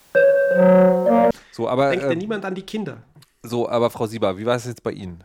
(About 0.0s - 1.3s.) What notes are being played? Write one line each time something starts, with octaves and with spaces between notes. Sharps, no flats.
B4 C#5 G6
F#3 C5
A#3 D5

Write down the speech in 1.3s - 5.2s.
So, aber. Denkt äh, denn niemand an die Kinder? So, aber Frau Sieber, wie war es jetzt bei Ihnen?